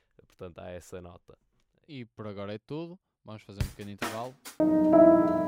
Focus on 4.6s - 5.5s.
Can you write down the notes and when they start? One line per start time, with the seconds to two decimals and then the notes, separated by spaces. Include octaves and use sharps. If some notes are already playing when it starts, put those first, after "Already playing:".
Already playing: D#4 D#5
4.93 E4 E5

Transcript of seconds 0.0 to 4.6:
Portanto, há essa nota. E por agora é tudo. Vamos fazer um pequeno intervalo